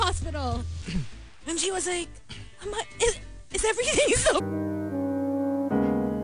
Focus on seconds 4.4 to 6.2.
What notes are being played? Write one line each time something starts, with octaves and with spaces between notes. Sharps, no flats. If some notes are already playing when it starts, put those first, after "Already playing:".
Already playing: G2 D#3 G3
D#4
C#4
D#2 C#3 G#3 B3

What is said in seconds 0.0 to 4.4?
hospital. And she was like, Am I, is, is everything still